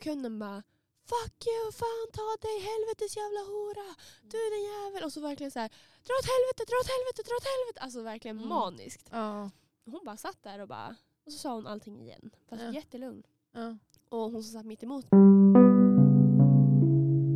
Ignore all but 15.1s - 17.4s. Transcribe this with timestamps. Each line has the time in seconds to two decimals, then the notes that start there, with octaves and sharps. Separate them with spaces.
15.13 G3
15.55 B3
15.98 C#3
16.40 C#3
16.82 E4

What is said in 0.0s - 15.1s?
kunden bara Fuck you, fan ta dig helvetes jävla hora. Du den jävel. Och så verkligen så här, dra åt helvete, dra åt helvete, dra åt helvete. Alltså verkligen Mm. maniskt. Ja. Hon bara satt där och bara, och så sa hon allting igen. Fast Ja. jättelugn. Ja. Och hon som satt mitt emot